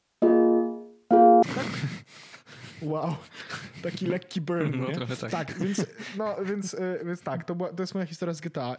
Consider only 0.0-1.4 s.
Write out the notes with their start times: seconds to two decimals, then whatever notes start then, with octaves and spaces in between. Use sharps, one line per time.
0.22 A#3 F4 G#4 D#5
1.10 A#3 F4 G#4 F5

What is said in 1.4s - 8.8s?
Wow, taki lekki burn, no, nie? Trochę tak. tak, więc, no, więc, e, więc tak, to, była, to jest moja historia z GTA.